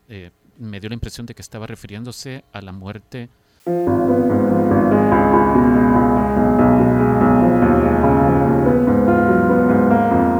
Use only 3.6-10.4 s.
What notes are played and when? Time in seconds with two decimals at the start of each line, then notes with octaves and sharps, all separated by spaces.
3.66 F3
3.87 G#1
4.08 B3
4.30 G#2
4.50 F3
4.71 G#1
4.91 G#3
5.12 C#2
5.33 C#2
5.55 B2
5.74 G#3
5.96 C#2
6.16 G#3
6.37 B1
6.59 B1
6.79 B2
6.99 G#3
7.21 B1
7.41 F3
7.62 D#2
7.83 G#3
8.03 C#3
8.25 F3
8.45 D#2
8.66 B3
8.87 G#2
9.08 F4
9.28 F#3
9.49 B3
9.69 G#2
9.91 A#3
10.11 F2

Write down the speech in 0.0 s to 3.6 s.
Eh, me dio la impresión de que estaba refiriéndose a la muerte